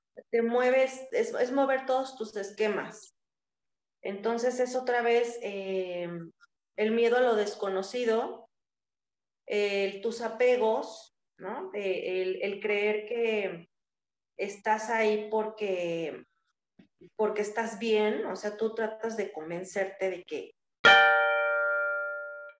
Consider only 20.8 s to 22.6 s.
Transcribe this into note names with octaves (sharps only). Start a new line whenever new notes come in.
A#4 D5 G5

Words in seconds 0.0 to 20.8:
Te mueves, es, mover todos tus esquemas. Entonces es otra vez em, el miedo a lo desconocido, tus apegos, ¿no? el, creer que estás ahí porque, porque estás bien, o sea, tú tratas de convencerte de que,